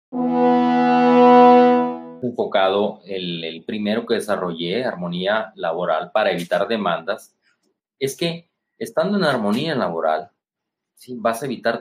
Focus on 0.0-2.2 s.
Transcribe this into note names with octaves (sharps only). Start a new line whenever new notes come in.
E3 B3